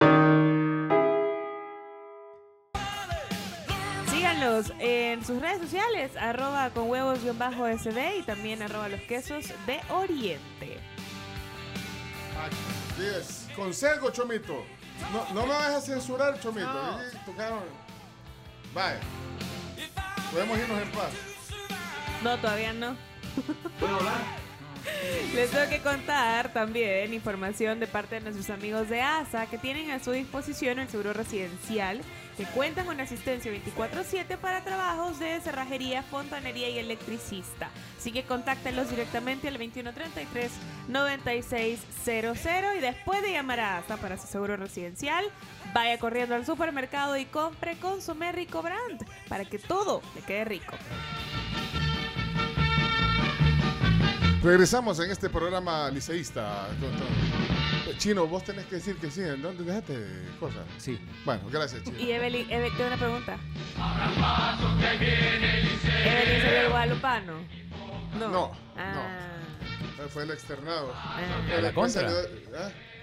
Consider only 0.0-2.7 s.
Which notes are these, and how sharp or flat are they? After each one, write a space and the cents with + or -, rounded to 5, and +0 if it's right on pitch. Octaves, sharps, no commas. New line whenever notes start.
D#3 +0 D5 -30
E4 +0 G#4 -25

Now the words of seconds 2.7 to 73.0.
Síganlos en sus redes sociales, arroba con huevos-sd y también arroba los quesos de Oriente. Así es. Chomito. No, no me vas a censurar, Chomito. Ahí tocaron. Vaya. Podemos irnos en paz. No, todavía no. ¿Puedo hablar? Les tengo que contar también información de parte de nuestros amigos de ASA que tienen a su disposición el seguro residencial que cuentan con asistencia 24/7 para trabajos de cerrajería, fontanería y electricista. Así que contáctenlos directamente al 2133 9600 y después de llamar a ASA para su seguro residencial, vaya corriendo al supermercado y compre Consomé Rico Brand para que todo le quede rico. Regresamos en este programa liceísta. con- Chino, vos tenés que decir que sí. ¿en ¿Dónde dejaste cosas? Sí. Bueno, gracias, Chino. Y Evelyn, Evelyn, tengo una pregunta. Evelyn se ve guadalupano. No. No, Ah. no. Fue el externado. Ah. Pero ¿A la contra? salió- ¿ah?